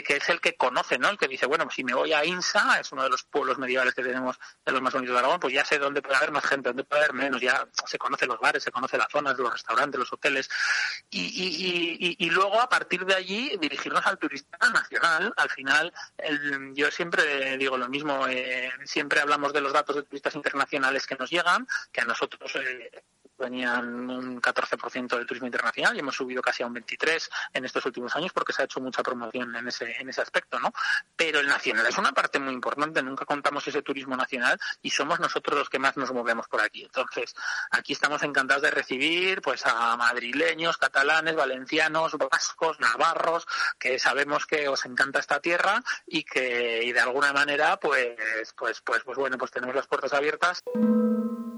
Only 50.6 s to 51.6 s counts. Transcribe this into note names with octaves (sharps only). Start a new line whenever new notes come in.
B4
A3
A#3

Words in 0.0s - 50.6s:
el que es el que conoce, ¿no? El que dice, bueno, si me voy a INSA, es uno de los pueblos medios que tenemos de los más bonitos de Aragón, pues ya sé dónde puede haber más gente, dónde puede haber menos, ya se conocen los bares, se conoce las zonas, los restaurantes, los hoteles, y, y, y, y luego a partir de allí dirigirnos al turista nacional. Al final, el, yo siempre digo lo mismo, eh, siempre hablamos de los datos de turistas internacionales que nos llegan, que a nosotros eh, venían un 14% del turismo internacional y hemos subido casi a un 23% en estos últimos años porque se ha hecho mucha promoción en ese, en ese aspecto, ¿no? Pero el nacional es una parte muy importante, nunca contamos ese turismo nacional y somos nosotros los que más nos movemos por aquí. Entonces, aquí estamos encantados de recibir pues a madrileños, catalanes, valencianos, vascos, navarros, que sabemos que os encanta esta tierra y que de alguna manera pues pues pues pues bueno, pues tenemos las puertas abiertas,